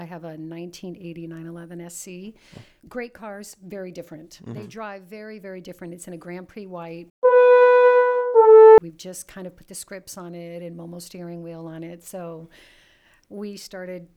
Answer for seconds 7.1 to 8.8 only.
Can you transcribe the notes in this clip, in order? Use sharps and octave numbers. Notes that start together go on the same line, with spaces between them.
B4
A4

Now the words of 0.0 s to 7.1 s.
have a 1980 911 SC. Great cars, very different. They drive very, very different. It's in a Grand Prix white.